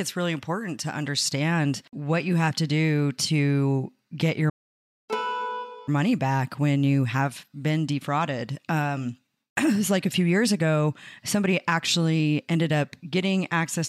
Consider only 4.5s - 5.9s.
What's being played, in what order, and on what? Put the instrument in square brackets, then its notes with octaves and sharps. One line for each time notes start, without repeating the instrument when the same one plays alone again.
[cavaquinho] A4 B4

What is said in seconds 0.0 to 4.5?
it's really important to understand what you have to do to get your